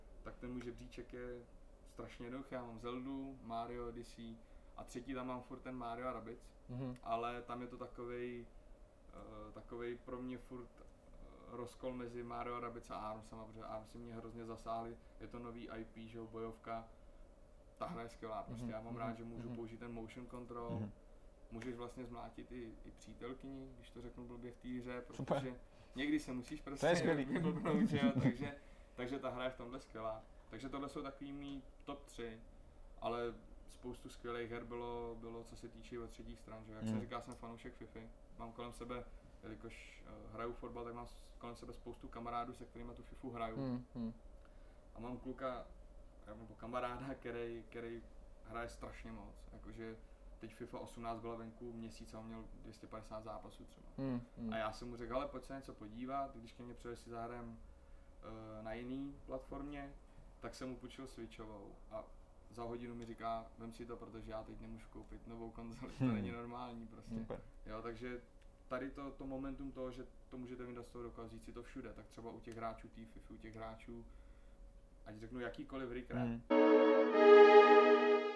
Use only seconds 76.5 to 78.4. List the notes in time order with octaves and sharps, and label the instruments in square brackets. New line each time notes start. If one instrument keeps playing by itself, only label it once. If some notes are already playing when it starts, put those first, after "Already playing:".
Already playing: [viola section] B3 D#4 A4 C#5
[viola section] B3 D#4 A4 D#5 [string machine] G#4